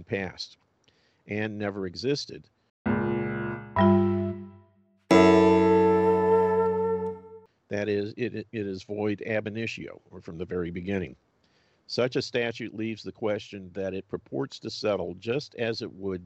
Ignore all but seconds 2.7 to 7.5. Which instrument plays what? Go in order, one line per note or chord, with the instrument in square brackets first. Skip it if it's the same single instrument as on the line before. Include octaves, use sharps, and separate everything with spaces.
[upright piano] C#2 A#2
[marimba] G2 G3 F4 [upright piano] E5
[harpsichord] F#2 [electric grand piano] E4 [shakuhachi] A4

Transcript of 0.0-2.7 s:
passed and never existed.